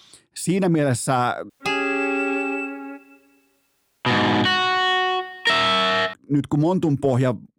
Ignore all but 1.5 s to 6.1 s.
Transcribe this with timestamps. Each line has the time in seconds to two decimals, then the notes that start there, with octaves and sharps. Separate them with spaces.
1.66 C#4 G4 G#4 E7
4.06 G#2 B2
4.45 F#4
5.47 A#4 E5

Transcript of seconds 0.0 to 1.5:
siinä mielessä